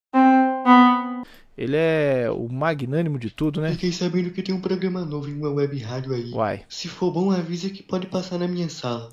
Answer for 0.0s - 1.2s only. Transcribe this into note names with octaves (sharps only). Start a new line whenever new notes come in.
C4
B3